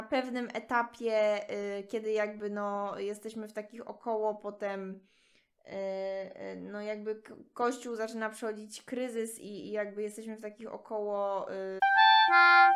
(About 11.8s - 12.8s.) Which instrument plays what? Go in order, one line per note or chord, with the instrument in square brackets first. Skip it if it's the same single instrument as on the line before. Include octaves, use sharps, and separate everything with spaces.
[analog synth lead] G5
[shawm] A5
F4